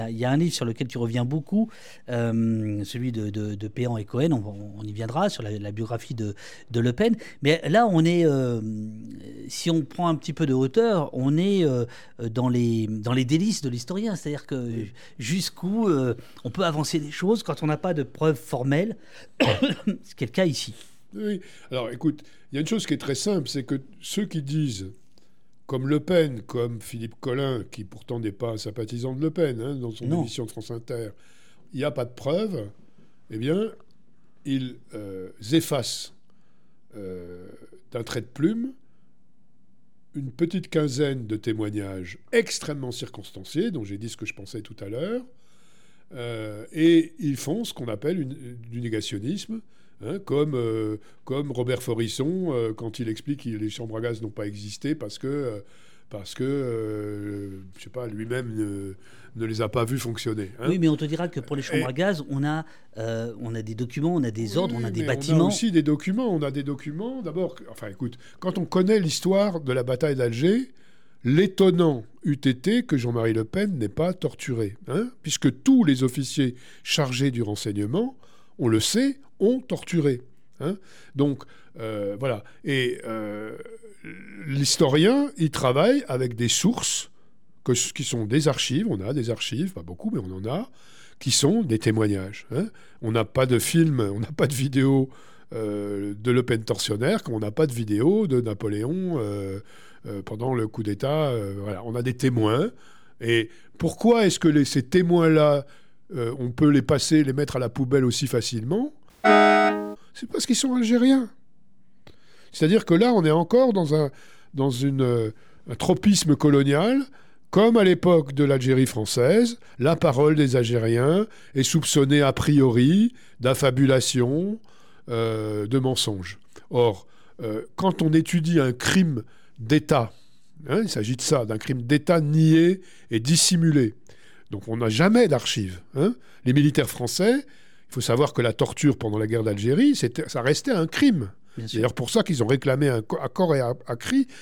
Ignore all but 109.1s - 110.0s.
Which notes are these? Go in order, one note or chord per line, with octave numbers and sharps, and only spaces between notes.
G#3 D#4 E5 F#5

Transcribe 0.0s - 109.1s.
y a, un livre sur lequel tu reviens beaucoup, euh, celui de, de, Péan et Cohen, on, y viendra, sur la, biographie de, de, Le Pen. Mais là, on est, euh, si on prend un petit peu de hauteur, on est euh, dans, les, dans les délices de l'historien, c'est-à-dire que jusqu'où euh, on peut avancer des choses quand on n'a pas de preuves formelles, ce qui est le cas ici. Oui, alors écoute, il y a une chose qui est très simple, c'est que ceux qui disent, comme Le Pen, comme Philippe Collin, qui pourtant n'est pas un sympathisant de Le Pen, hein, dans son émission de France Inter, il n'y a pas de preuves, eh bien, ils euh, effacent euh, d'un trait de plume une petite quinzaine de témoignages extrêmement circonstanciés, dont j'ai dit ce que je pensais tout à l'heure, euh, et ils font ce qu'on appelle du négationnisme, hein, comme, euh, comme Robert Forisson, euh, quand il explique que les chambres à gaz n'ont pas existé parce que parce que, euh, je sais pas, lui-même ne, les a pas vus fonctionner. Hein. Oui, mais on te dira que pour les chambres à gaz, on a, euh, on a des documents, on a des ordres, on a des bâtiments. On a aussi des documents. On a des documents. D'abord, enfin, écoute, quand on connaît l'histoire de la bataille d'Alger, l'étonnant eût été que Jean-Marie Le Pen n'ait pas torturé, hein, puisque tous les officiers chargés du renseignement, on le sait, ont torturé. Hein. Donc, euh, voilà. Et l'historien, il travaille avec des sources qui sont des archives, on a des archives, pas beaucoup, mais on en a, qui sont des témoignages. Hein. On n'a pas de film, on n'a pas de vidéo euh, de Le Pen tortionnaire, comme on n'a pas de vidéo de Napoléon euh, euh, pendant le coup d'État. on a des témoins. Et pourquoi est-ce que ces témoins-là, on peut les passer, les mettre à la poubelle aussi facilement?